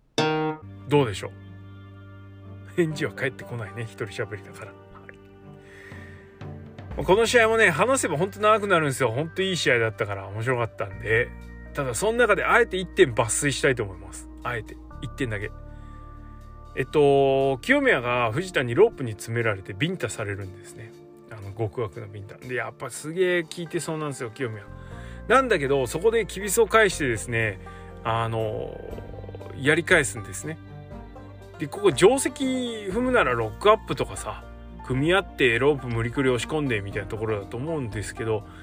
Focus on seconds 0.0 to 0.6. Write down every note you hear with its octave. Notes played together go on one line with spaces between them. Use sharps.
D#3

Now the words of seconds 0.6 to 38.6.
どうでしょう？返事は返ってこないね一人喋りだから。この試合もね、話せば本当長くなるんですよ。本当いい試合だったから面白かったんで。ただ、その中であえて1点抜粋したいと思います。あえて。1点だけ。えっと、清宮が藤田にロープに詰められてビンタされるんですね。あの、極悪のビンタ。で、やっぱすげえ効いてそうなんですよ、清宮。なんだけど、そこでキビスを返してですね、あの、やり返すんですね。で、ここ定石踏むならロックアップとかさ、組み合ってロープ無理くり押し込んでみたいなところだと思うんですけど、